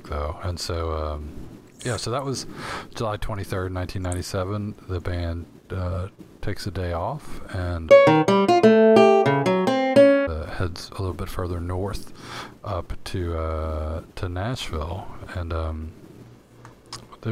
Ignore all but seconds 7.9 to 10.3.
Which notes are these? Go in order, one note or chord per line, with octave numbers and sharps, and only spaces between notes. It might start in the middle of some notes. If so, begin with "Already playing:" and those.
C#5
D#3
G3
F4
A3
G4
C#3
F#3
C4
C#4